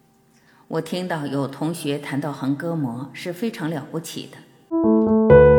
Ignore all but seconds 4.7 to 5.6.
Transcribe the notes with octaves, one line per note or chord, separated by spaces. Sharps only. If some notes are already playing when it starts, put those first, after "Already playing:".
Already playing: E4
A3
A3
D2 B4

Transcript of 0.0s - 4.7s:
我听到有同学谈到横膈膜是非常了不起的，